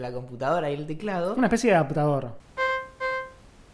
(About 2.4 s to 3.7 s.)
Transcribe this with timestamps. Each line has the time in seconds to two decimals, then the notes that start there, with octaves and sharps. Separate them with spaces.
2.58 C5
3.01 C5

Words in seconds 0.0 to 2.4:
la computadora y el teclado. Una especie de adaptador.